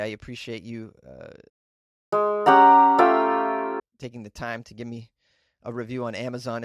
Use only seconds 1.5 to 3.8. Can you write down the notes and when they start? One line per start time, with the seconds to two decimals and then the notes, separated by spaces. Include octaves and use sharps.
2.12 G#3
2.46 C#4 G4 F#5 A#5
2.98 A3 F4 E5 G5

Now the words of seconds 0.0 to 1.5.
I appreciate you uh,